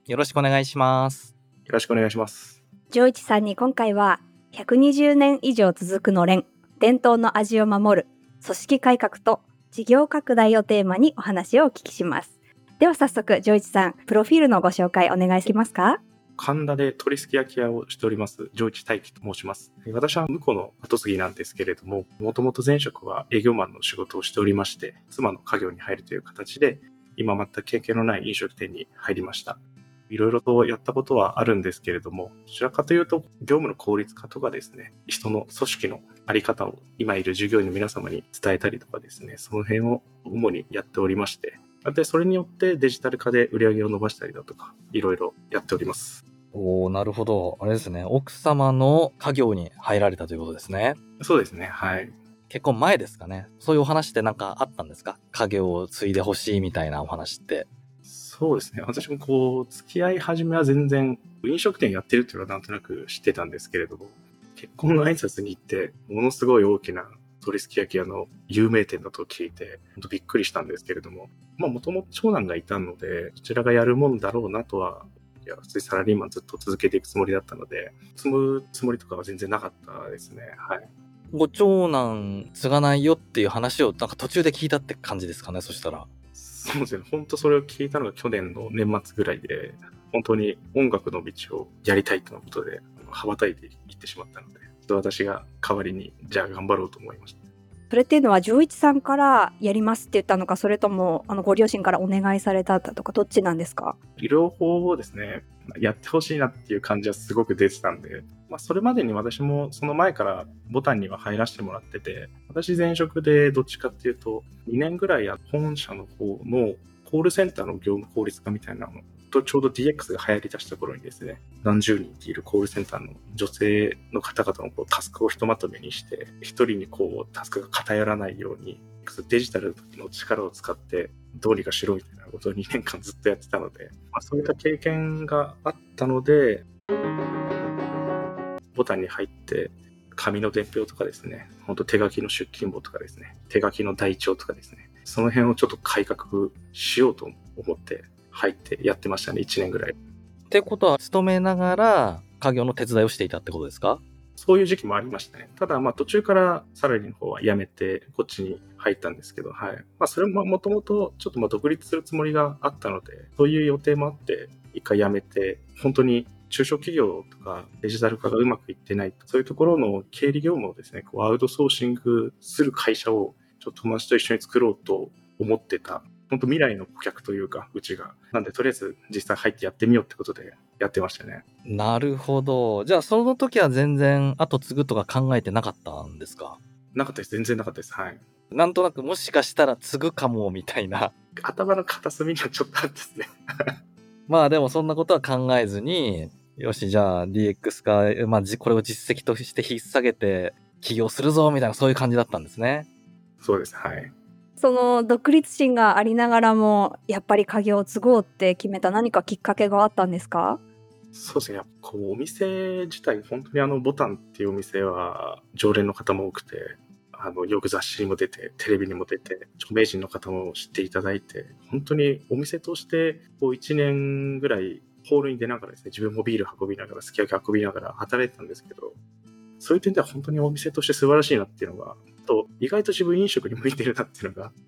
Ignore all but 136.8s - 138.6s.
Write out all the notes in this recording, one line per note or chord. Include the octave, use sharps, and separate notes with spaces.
G#3 C#4
D#3
F#3 C#4
D#3
F#3 C#4
D#3
F#3 C#4 F#4
D#3
F#3 C#4 F#4
F#3
C#4 F#4